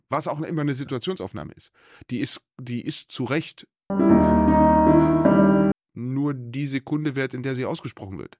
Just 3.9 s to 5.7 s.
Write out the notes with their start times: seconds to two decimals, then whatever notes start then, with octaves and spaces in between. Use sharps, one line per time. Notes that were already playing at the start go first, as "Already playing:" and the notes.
Already playing: G3
3.99 E4
4.09 D#2 D#4
4.48 D#3 D#4
4.87 D#3 E4
5.25 G3